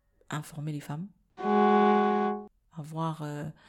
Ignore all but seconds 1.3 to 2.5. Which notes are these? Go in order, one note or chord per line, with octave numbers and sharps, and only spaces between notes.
G#3 F#4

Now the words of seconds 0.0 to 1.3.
informer les femmes,